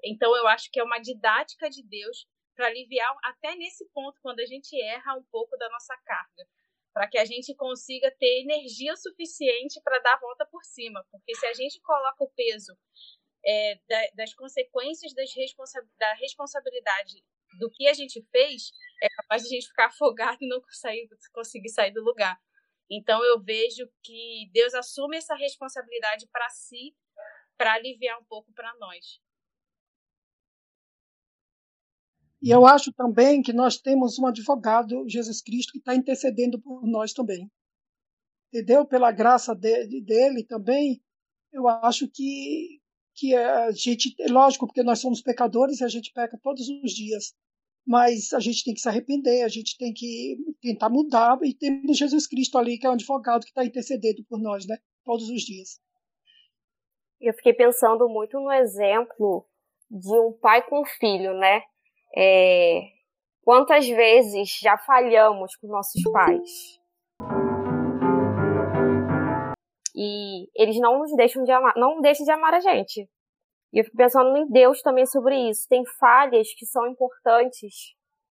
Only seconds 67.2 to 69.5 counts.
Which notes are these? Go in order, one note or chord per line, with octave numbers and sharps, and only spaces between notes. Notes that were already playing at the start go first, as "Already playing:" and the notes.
Already playing: F1
D#2 D3 G3 B3
G2
D#3 B3
F2
C3 F3 G#3 C4
G#1
G2 D#3 G#3
G1
G2 D#3 G3 B3
G1
F2 D#3
C2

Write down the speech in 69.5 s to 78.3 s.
e eles não nos deixam de amar, não deixam de amar a gente. E eu fico pensando em Deus também sobre isso. Tem falhas que são importantes